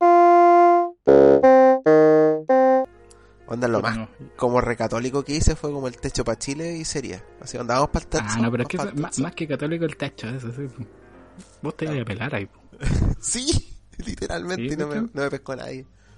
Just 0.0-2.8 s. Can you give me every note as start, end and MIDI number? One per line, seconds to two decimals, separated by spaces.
0.02 0.85 65
1.07 1.36 37
1.43 1.73 60
1.86 2.37 51
2.49 2.80 60